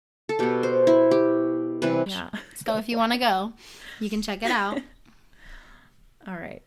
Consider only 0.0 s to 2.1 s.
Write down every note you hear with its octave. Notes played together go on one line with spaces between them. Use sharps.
A4
B2 B3 G4
C5
E4
G4
C3 E3 G3 B4